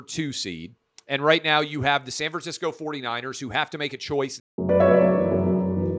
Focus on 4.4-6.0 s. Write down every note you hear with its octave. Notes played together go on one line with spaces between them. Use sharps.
F#2
F#2 B4 D5
C#5 E5
F#2 B4 D5
F#2
E3
F#2
F#2
F#2
E3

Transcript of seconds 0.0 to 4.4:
two seed. And right now, you have the San Francisco 49ers who have to make a choice